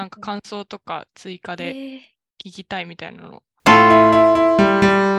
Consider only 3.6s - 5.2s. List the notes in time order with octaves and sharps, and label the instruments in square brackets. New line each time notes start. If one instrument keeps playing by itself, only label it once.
[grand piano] A2 [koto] F4 A4
[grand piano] E4
E4
E4
G3
G3